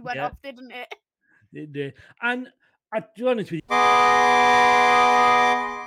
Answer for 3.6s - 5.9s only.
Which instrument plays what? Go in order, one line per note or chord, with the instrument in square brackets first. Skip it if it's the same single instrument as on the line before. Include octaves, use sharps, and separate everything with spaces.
[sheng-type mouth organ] B3 G#4 D#5 C6 D6